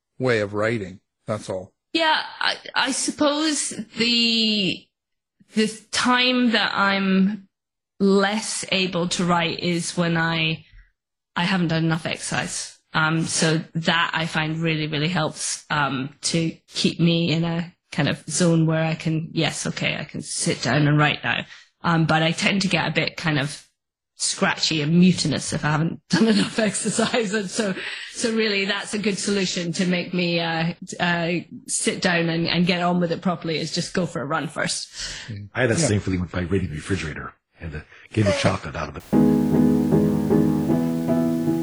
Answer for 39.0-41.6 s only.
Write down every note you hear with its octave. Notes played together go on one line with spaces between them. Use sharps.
E2 D#3 G#3 B3
E2 D#3 G#3 B3
E2 D#3 G#3 B3
E2 D#3 G#3 B3
E3 B3 E4
E3 B3 E4
E3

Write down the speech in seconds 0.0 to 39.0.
way of writing. That's all. Yeah, I, I suppose the the time that I'm less able to write is when I I haven't done enough exercise. Um, so that I find really, really helps um, to keep me in a kind of zone where I can, yes, okay, I can sit down and write now. Um, but I tend to get a bit kind of scratchy and mutinous if I haven't done enough exercise. And so, so really that's a good solution to make me, uh, uh, sit down and, and get on with it properly is just go for a run first. I had that yeah. same feeling with my raiding the refrigerator and the, give me chocolate out of the